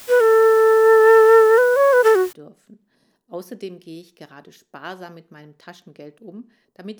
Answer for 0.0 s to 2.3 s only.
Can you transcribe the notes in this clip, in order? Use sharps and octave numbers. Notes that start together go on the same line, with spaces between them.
B4
A4
B4
C#5
B4
A4
F#4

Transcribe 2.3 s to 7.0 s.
dürfen. Außerdem gehe ich gerade sparsam mit meinem Taschengeld um, damit